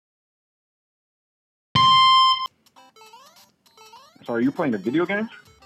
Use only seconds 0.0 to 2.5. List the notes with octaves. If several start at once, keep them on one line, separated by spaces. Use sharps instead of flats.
C6